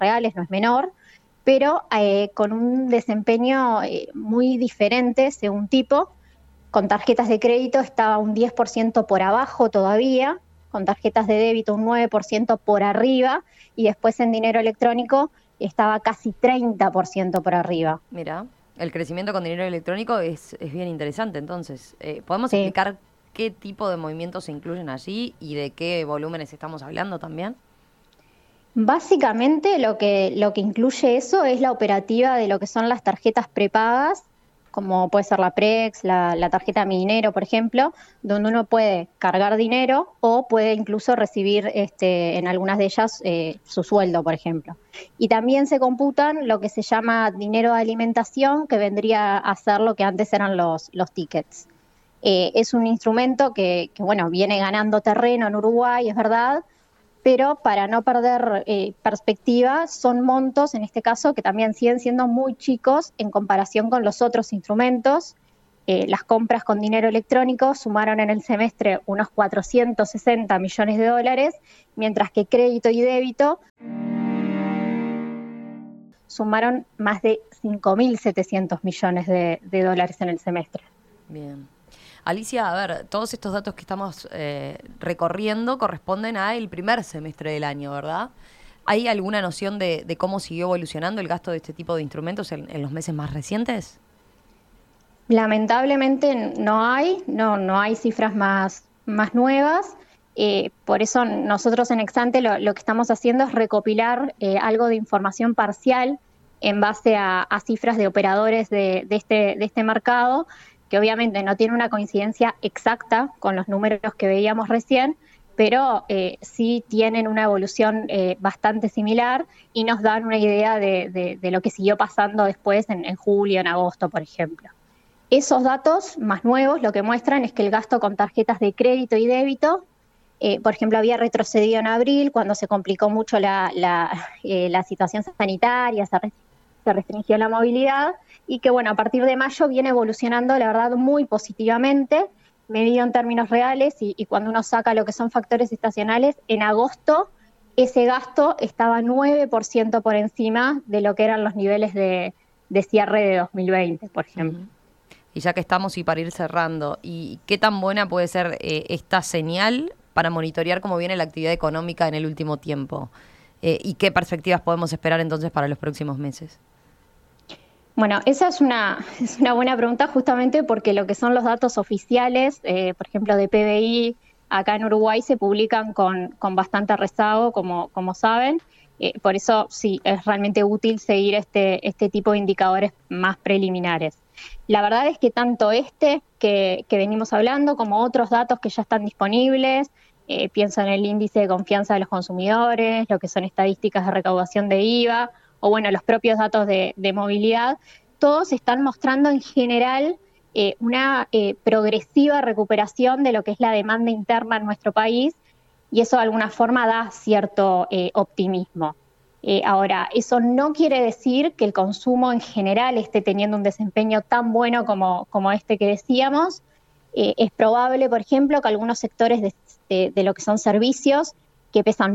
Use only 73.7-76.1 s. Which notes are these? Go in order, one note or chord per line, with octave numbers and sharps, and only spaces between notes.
D#3 G3 A#3 D4